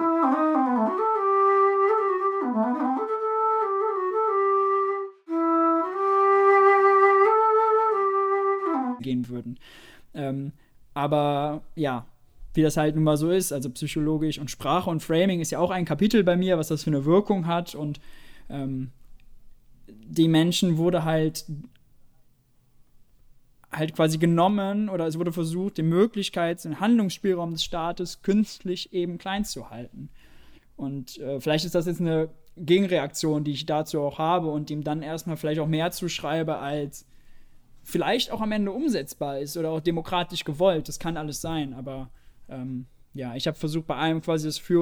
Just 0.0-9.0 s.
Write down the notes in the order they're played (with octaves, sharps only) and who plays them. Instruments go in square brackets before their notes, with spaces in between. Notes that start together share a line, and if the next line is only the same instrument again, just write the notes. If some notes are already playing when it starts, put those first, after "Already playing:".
Already playing: [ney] E4
C4
D#4
C4
B3
A3
F#4
A4
G4
A4
G4
F#4
G4
G4
B3
A3
B3
D#4
B3
C4
A4
A4
A4
G4
A4
G4
F#4
A4
G4
E4
F#4
G4
A4
G4
G4
E4
C4
B3